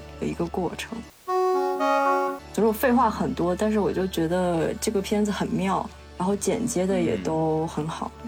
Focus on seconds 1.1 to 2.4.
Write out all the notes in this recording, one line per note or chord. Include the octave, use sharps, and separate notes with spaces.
F#4
C#4
C#4 D#5
F#4